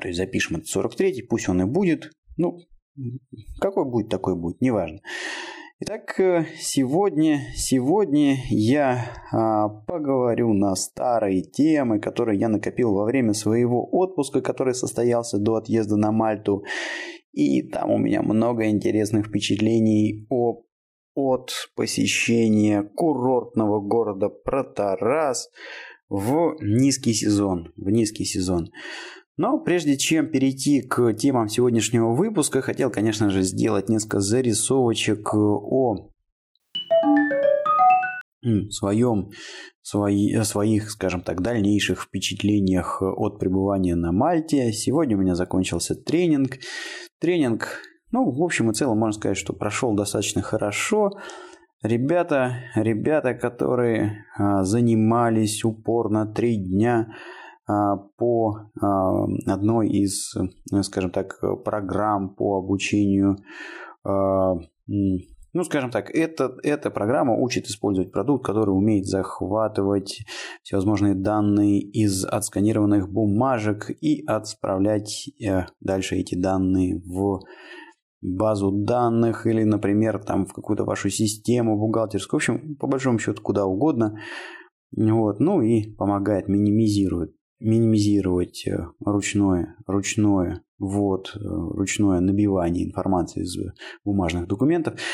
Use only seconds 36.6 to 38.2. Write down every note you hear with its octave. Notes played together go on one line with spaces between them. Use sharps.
F#7
E5
D4
A6
C#5
D5
D#6
F#5
E7
F#6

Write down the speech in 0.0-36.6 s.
То есть запишем этот 43-й, пусть он и будет. Ну, какой будет, такой будет, неважно. Итак, э, сегодня, сегодня я а, поговорю на старые темы, которые я накопил во время своего отпуска, который состоялся до отъезда на Мальту. И там у меня много интересных впечатлений о, от посещения курортного города Протарас в низкий сезон. В низкий сезон. Но прежде чем перейти к темам сегодняшнего выпуска, хотел, конечно же, сделать несколько зарисовочек о